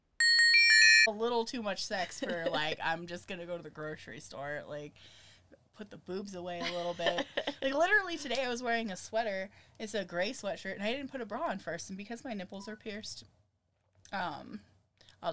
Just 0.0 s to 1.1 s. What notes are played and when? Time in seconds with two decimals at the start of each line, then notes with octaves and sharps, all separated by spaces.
0.20 A#6
0.39 A#6
0.54 D7
0.70 A6
0.82 D#7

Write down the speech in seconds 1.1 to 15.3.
little too much sex for like I'm just gonna go to the grocery store, like put the boobs away a little bit. like literally today, I was wearing a sweater. It's a gray sweatshirt, and I didn't put a bra on first, and because my nipples are pierced, um, I'll